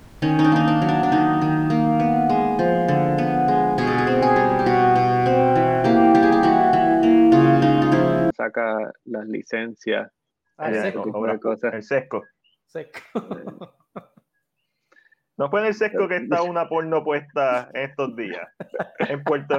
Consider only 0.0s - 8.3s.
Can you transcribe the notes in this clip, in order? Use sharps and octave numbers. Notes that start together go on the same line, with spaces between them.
D#3 C#4
D#4
D4
A#3 D#4
D4
F#3
D4
D4
D#3 D#4
D#3
A#3
B3
G#3
F3
D3
B3
G#3
B2 G#4
A4
G#4
C4
G#4
G3
G4
B2 F#4
B2
C4
E3
A#3 G4
G3 G4
G#4
G4
E3 F#4
E3
A#3
C#3 F4
G#3 D#4
F4
F3 E4